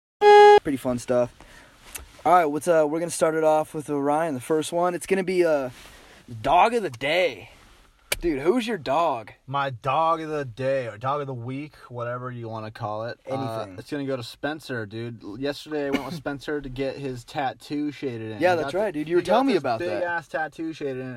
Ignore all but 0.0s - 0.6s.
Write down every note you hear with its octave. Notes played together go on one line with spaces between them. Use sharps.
G#4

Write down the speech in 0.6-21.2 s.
Pretty fun stuff. All right, what's uh we're gonna start it off with Orion, The first one. It's gonna be uh dog of the day. Dude, who's your dog? My dog of the day or dog of the week, whatever you want to call it. uh, Anything. it's gonna go to Spencer, dude. Yesterday I went with Spencer to get his tattoo shaded in. Yeah, He that's right, dude. You were telling me about big that. ass tattoo shaded in.